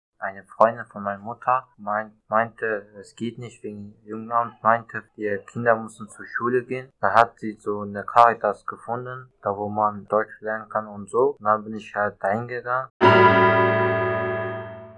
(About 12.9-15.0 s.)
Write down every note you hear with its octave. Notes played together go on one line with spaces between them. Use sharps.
F#2 A2 G3 B5 F6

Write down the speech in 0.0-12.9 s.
eine Freundin von meiner Mutter meint, meinte, es geht nicht wegen Jugendamt, meinte, die Kinder müssen zur Schule gehen. Da hat sie so eine Caritas gefunden, da wo man Deutsch lernen kann und so. Und dann bin ich halt dahin gegangen.